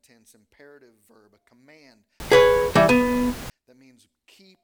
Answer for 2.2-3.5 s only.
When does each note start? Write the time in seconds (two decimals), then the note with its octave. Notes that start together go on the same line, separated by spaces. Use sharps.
2.32 G#4 B4 C#5
2.75 E3 G3
2.89 B3